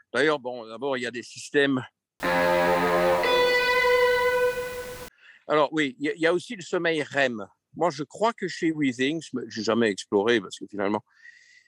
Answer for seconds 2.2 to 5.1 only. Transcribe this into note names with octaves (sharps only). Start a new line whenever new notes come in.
F2
B4